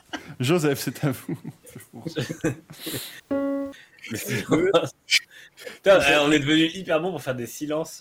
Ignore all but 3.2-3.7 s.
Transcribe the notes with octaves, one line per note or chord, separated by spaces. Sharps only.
C#4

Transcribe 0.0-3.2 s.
Joseph, c'est à vous.